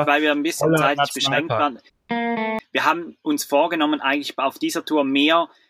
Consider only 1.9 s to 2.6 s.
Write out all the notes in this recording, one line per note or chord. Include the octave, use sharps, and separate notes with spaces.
A#3
A3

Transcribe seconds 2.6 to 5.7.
Wir haben uns vorgenommen, eigentlich auf dieser Tour mehr